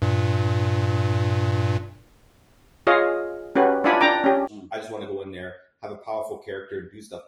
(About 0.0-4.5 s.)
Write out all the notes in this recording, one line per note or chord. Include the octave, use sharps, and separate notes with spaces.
G2 A#2
F4 G#4 C#5 D#5 F5
C#4 F#4 G4 B4
D4 E4 F4 D5 G#5 B5
D4 G5 A#5 D6
C#4 G4